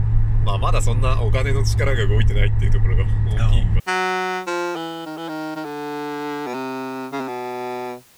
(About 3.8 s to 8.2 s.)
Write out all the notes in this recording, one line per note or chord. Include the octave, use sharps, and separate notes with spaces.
F#3
F3
E3
D#3
E3
D#3
D#3
D3
B2
C3
C#3
C3
B2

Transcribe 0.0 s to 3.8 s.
まあまだそんなお金の力が動いてないっていうところが大きいんか。